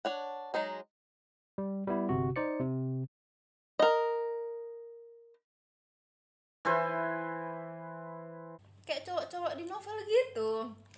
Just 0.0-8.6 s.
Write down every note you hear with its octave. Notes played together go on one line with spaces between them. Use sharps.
D4 C#5 F#5
F#3 G#3 D#4 G#4
G3
G3 B3 E4
G1 C3 F#4
D#4 C5 D5 C#7
C3
A#4 D#5
E3 E4 B4 C5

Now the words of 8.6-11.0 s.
kayak cowok-cowok di novel gitu.